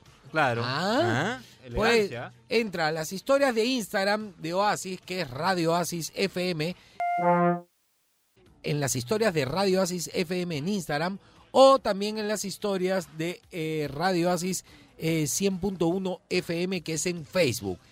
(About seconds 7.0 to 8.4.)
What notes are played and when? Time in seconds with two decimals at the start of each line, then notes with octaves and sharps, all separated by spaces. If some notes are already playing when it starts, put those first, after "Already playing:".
Already playing: F5
7.20 F3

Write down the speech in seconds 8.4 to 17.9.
en las historias de Radio Oasis FM en Instagram, o también en las historias de eh, Radio Oasis eh, 100.1 FM, que es en Facebook.